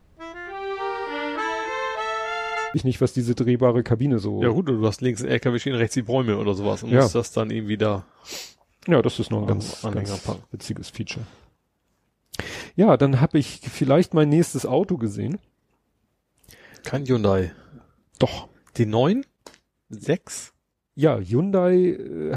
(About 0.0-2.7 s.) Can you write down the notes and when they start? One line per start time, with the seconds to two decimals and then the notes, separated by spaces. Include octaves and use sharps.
0.19 E4
0.33 F4
0.48 G4
0.78 A#4
1.09 D4
1.37 E4 A4
1.67 C5
1.97 A4 E5
2.26 F5
2.56 A4